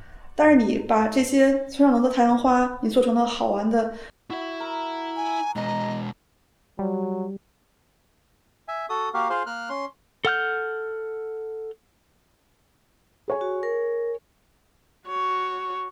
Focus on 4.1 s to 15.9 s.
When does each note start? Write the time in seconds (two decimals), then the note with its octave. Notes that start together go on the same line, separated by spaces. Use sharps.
4.30 E4 F#4 E5
4.60 A#4
5.16 G#5
5.56 B2 G#3 B4 D#5 A#5
6.79 F#3 G3
8.68 E5 G#5
8.89 F#4 A4 D#6
9.14 A#3 F#4 G4 A#4 F5
9.30 F4 G#4 C5 F5
9.46 A#3 A#4 F6 F#6
9.69 C#4 C6
10.25 A4 F#5 F6 G6
13.28 G#4 C#5 G#5
13.41 F#4
13.63 A#4
15.08 F#4 C#5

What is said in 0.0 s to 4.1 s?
但是你把这些村上隆的太阳花，你做成了好玩的